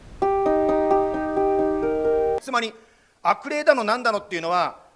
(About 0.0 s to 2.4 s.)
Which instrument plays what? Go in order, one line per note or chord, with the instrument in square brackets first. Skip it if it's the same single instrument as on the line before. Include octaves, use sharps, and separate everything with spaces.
[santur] G4
D#4
D#4
G4
D#4
G4
D#4
A#4
A#4